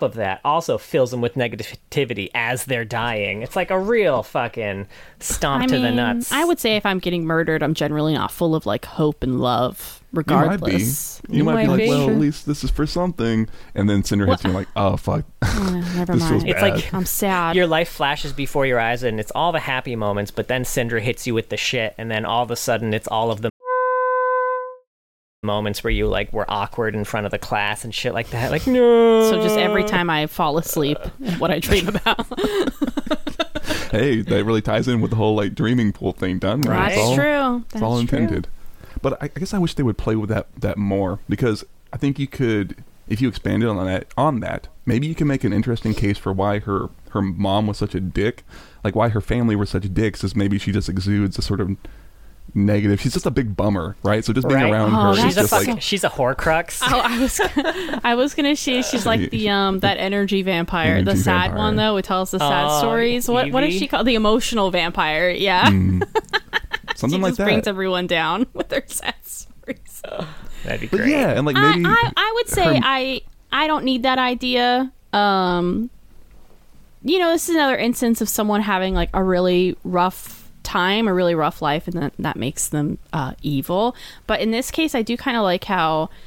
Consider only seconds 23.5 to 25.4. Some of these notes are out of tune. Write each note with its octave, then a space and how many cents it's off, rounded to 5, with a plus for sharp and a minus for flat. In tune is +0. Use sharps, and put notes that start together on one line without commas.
B4 +45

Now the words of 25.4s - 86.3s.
moments where you like were awkward in front of the class and shit like that. Like, no. so just every time I fall asleep, what I dream about. hey, that really ties in with the whole like dreaming pool thing done. Right? Right. It's That's all- true. It's all That's true. intended. But I, I guess I wish they would play with that that more because I think you could, if you expanded on that, on that, maybe you can make an interesting case for why her her mom was such a dick, like why her family were such dicks. Is maybe she just exudes a sort of negative. She's just a big bummer, right? So just being Right. around Oh, her she's is a just fucking, like she's a horcrux. Oh, I was, I was gonna say she's like the um that energy vampire, the sad vampire. one though, who tells the sad Oh, stories. What what is she called? The emotional vampire. Yeah, something she like just that. brings everyone down with her sad stories. That'd be but great. yeah, and like I, maybe I, I would say her- I I don't need that idea. Um, you know, this is another instance of someone having like a really rough time, a really rough life, and that that makes them uh, evil. But in this case, I do kind of like how